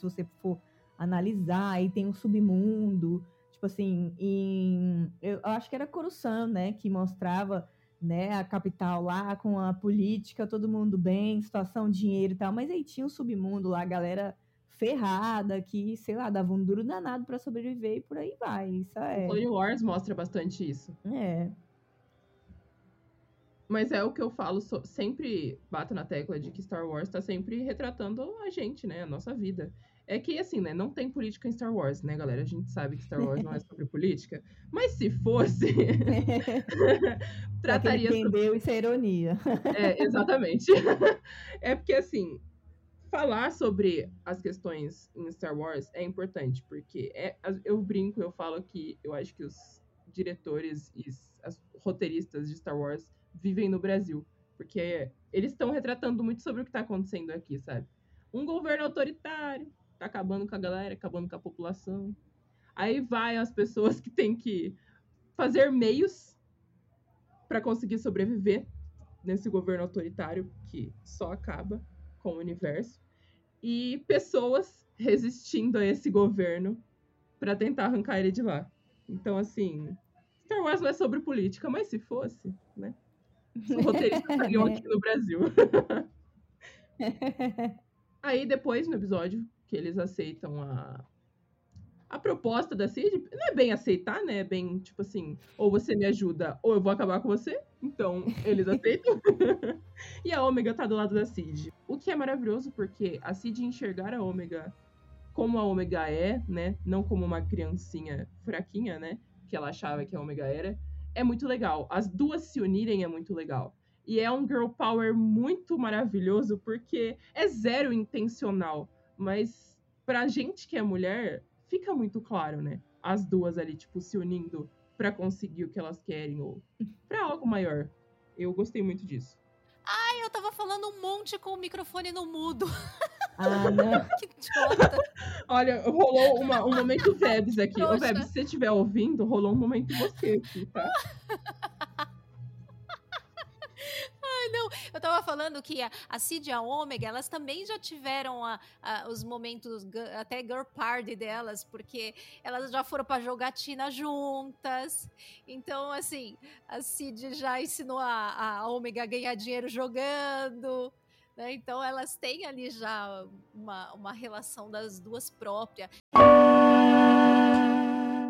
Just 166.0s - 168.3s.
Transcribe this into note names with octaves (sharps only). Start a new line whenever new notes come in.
B3 D4 D5 C#6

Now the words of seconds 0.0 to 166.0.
Se você for analisar, aí tem um submundo, tipo assim, em, eu acho que era Coruscant, né, que mostrava né, a capital lá com a política, todo mundo bem, situação, dinheiro e tal, mas aí tinha um submundo lá, a galera ferrada, que, sei lá, dava um duro danado para sobreviver e por aí vai. Isso é. O Clone Wars mostra bastante isso. É. Mas é o que eu falo, sempre bato na tecla de que Star Wars tá sempre retratando a gente, né? A nossa vida. É que, assim, né? Não tem política em Star Wars, né, galera? A gente sabe que Star Wars não é sobre política. Mas se fosse. trataria. Entendeu sobre... isso é ironia. É, exatamente. é porque, assim, falar sobre as questões em Star Wars é importante, porque é, eu brinco, eu falo que eu acho que os diretores e as roteiristas de Star Wars vivem no Brasil, porque eles estão retratando muito sobre o que está acontecendo aqui, sabe? Um governo autoritário, tá acabando com a galera, acabando com a população. Aí vai as pessoas que têm que fazer meios para conseguir sobreviver nesse governo autoritário que só acaba com o universo, e pessoas resistindo a esse governo para tentar arrancar ele de lá. Então, assim, Star Wars não é sobre política, mas se fosse, né? Os roteiristas estariam aqui no Brasil. Aí, depois, no episódio, que eles aceitam a, a proposta da Cid não é bem aceitar, né? É bem tipo assim, ou você me ajuda, ou eu vou acabar com você. Então, eles aceitam. e a Ômega tá do lado da Cid. O que é maravilhoso, porque a Cid enxergar a Ômega como a Ômega é, né? Não como uma criancinha fraquinha, né? Que ela achava que a Ômega era. É muito legal. As duas se unirem é muito legal. E é um girl power muito maravilhoso, porque é zero intencional. Mas pra gente que é mulher, fica muito claro, né? As duas ali, tipo, se unindo para conseguir o que elas querem ou para algo maior. Eu gostei muito disso. Ai, eu tava falando um monte com o microfone no mudo. Ah, não. que idiota. Olha, rolou uma, um momento Vebs aqui. Ô, Vebs, se você estiver ouvindo, rolou um momento você aqui, tá? não, eu tava falando que a, a Cid e a Ômega, elas também já tiveram a, a, os momentos, até girl party delas, porque elas já foram pra jogatina juntas. Então, assim, a Cid já ensinou a, a Ômega a ganhar dinheiro jogando. Né? Então elas têm ali já uma, uma relação das duas próprias.